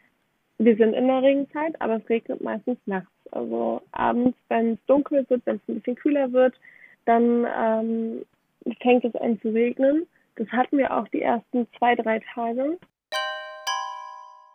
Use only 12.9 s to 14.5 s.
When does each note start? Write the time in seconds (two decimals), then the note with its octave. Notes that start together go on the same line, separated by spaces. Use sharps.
13.12 D#5 G5 C6 G6 F#7
13.67 G5 B5 C6 G#6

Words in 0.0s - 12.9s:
wir sind in der Regenzeit, aber es regnet meistens nachts. Also abends, wenn es dunkel wird, wenn es ein bisschen kühler wird, dann ähm, fängt es an zu regnen. Das hatten wir auch die ersten zwei, drei Tage.